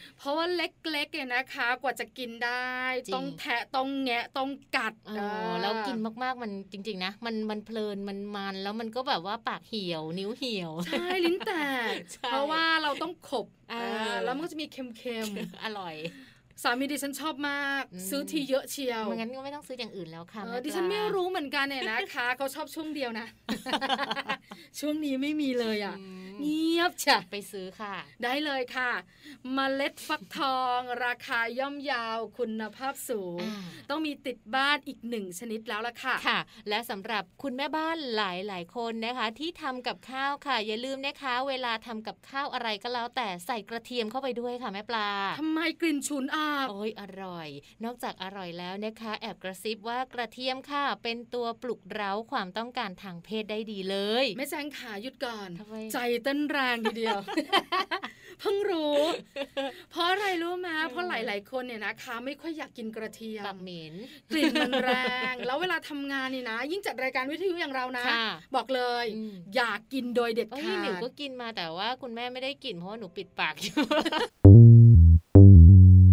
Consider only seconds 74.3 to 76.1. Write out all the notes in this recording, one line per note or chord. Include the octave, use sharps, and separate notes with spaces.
G2
A#2
E2
G2
E2
G2
F#2